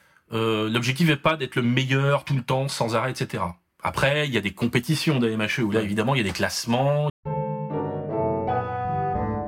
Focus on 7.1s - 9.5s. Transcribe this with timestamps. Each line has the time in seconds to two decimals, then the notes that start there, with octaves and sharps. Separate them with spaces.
7.25 D3 D#3 G#3 A4 C5
7.70 G1 B2 C#4 D4 A#4
8.08 F#2 A2 C3 A#3 E4 A4
8.47 A#2 B3 F#5 G#5 D#6
8.84 G2 D3 E3 F3 G3
9.14 C2 F2 G#2 D3 E3 G#3 A3